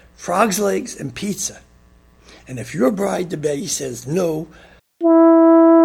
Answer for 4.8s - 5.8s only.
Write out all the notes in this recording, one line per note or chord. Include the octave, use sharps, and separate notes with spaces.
E4